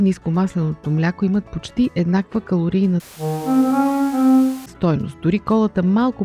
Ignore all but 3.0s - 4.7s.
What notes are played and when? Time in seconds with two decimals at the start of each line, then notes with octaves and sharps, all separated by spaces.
3.19 D#3
3.45 C4
3.63 C4
3.72 C#4
4.12 C4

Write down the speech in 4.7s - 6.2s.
стойност, дори колата малко